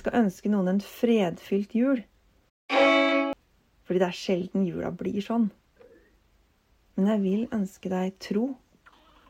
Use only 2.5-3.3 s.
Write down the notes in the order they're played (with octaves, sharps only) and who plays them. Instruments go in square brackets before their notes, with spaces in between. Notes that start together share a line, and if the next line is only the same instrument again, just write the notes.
[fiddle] C#4 E4